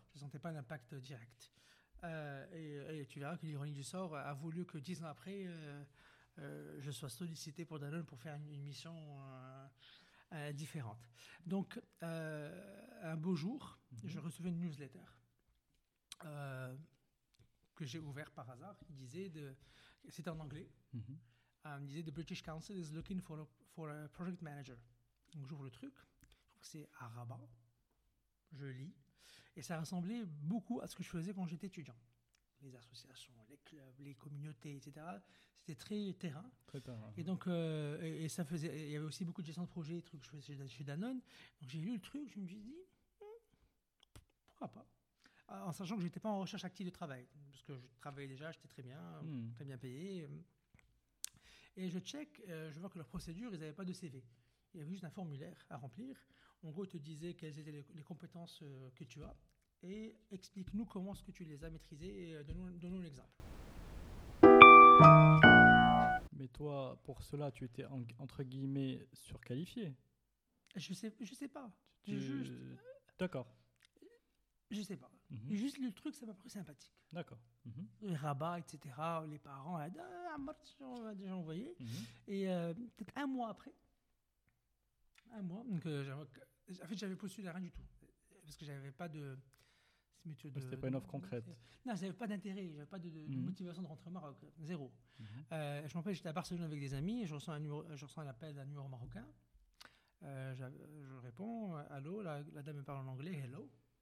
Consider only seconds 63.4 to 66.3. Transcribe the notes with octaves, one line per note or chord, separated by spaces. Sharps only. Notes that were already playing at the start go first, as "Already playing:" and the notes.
B3 E4 G4
D6
D#3 E5 D#6
A#1 F#5